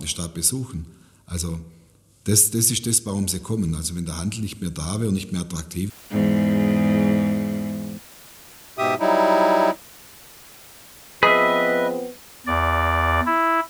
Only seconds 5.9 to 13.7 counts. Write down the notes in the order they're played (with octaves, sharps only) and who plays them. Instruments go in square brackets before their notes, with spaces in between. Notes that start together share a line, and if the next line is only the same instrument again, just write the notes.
[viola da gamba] E2 G#2
[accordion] G#2 B2 G4 E5 D#6
F#3 G3 D#4 E4
[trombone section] F3 B3 C4 [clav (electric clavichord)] G#4 [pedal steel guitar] B4 E5 [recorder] D#5
[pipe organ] E2 D5
E4